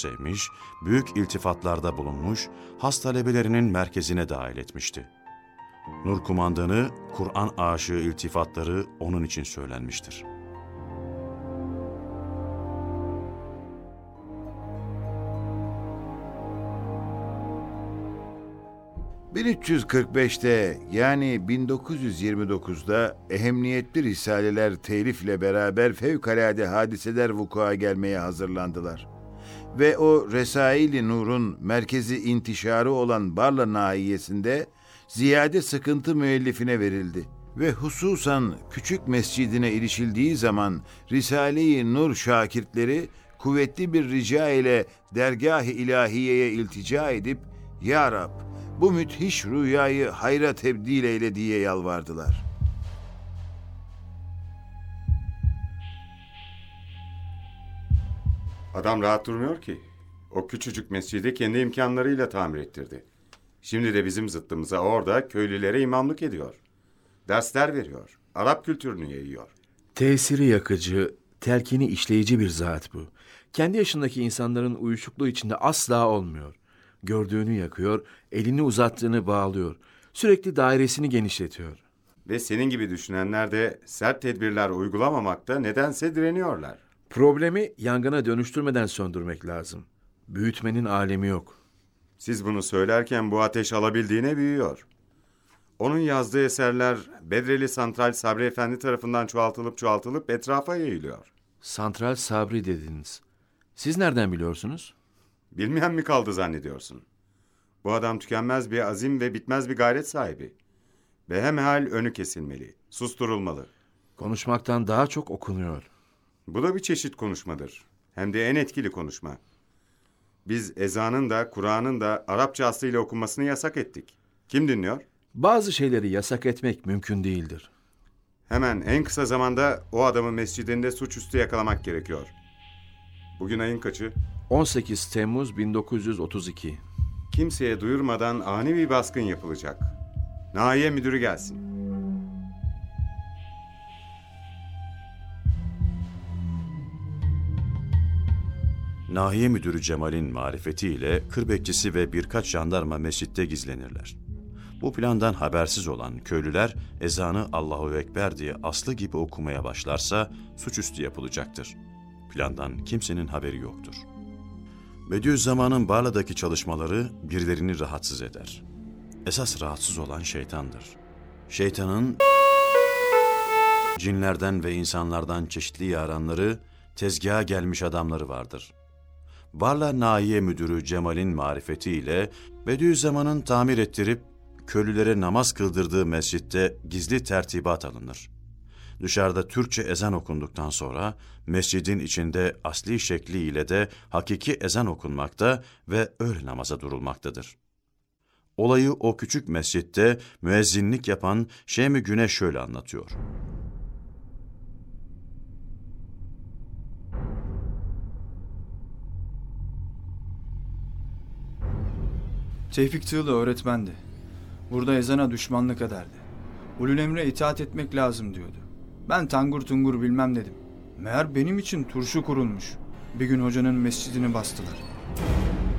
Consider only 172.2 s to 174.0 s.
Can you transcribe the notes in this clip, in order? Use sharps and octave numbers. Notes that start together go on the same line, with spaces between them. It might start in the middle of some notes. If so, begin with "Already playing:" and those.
Already playing: C#5
B4
A4
A4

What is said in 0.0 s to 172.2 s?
sevmiş, büyük iltifatlarda bulunmuş, has talebelerinin merkezine dahil etmişti. Nur kumandanı, Kur'an aşığı iltifatları onun için söylenmiştir. ...1345'te yani 1929'da ehemmiyetli risaleler telifle beraber fevkalade hadiseler vuku'a gelmeye hazırlandılar. Ve o Resail-i Nur'un merkezi intişarı olan Barla nahiyesinde ziyade sıkıntı müellifine verildi. Ve hususan küçük mescidine ilişildiği zaman Risale-i Nur şakirtleri kuvvetli bir rica ile dergah-ı ilahiyeye iltica edip Ya Rab bu müthiş rüyayı hayra tebdil eyle diye yalvardılar. Adam rahat durmuyor ki. O küçücük mescidi kendi imkanlarıyla tamir ettirdi. Şimdi de bizim zıttımıza orada köylülere imamlık ediyor. Dersler veriyor. Arap kültürünü yayıyor. Tesiri yakıcı, telkini işleyici bir zat bu. Kendi yaşındaki insanların uyuşukluğu içinde asla olmuyor. Gördüğünü yakıyor, elini uzattığını bağlıyor. Sürekli dairesini genişletiyor. Ve senin gibi düşünenler de sert tedbirler uygulamamakta nedense direniyorlar. Problemi yangına dönüştürmeden söndürmek lazım. Büyütmenin alemi yok. Siz bunu söylerken bu ateş alabildiğine büyüyor. Onun yazdığı eserler Bedreli Santral Sabri Efendi tarafından çoğaltılıp çoğaltılıp etrafa yayılıyor. Santral Sabri dediniz. Siz nereden biliyorsunuz? Bilmeyen mi kaldı zannediyorsun? Bu adam tükenmez bir azim ve bitmez bir gayret sahibi. Behemhal önü kesilmeli, susturulmalı. Konuşmaktan daha çok okunuyor. Bu da bir çeşit konuşmadır. Hem de en etkili konuşma. Biz ezanın da Kur'an'ın da Arapça aslıyla okunmasını yasak ettik. Kim dinliyor? Bazı şeyleri yasak etmek mümkün değildir. Hemen en kısa zamanda o adamı mescidinde suçüstü yakalamak gerekiyor. Bugün ayın kaçı? 18 Temmuz 1932. Kimseye duyurmadan ani bir baskın yapılacak. Nahiye müdürü gelsin. Nahiye Müdürü Cemal'in marifetiyle kır bekçisi ve birkaç jandarma mescitte gizlenirler. Bu plandan habersiz olan köylüler ezanı Allahu Ekber diye aslı gibi okumaya başlarsa suçüstü yapılacaktır. Plandan kimsenin haberi yoktur. Bediüzzaman'ın Barla'daki çalışmaları birilerini rahatsız eder. Esas rahatsız olan şeytandır. Şeytanın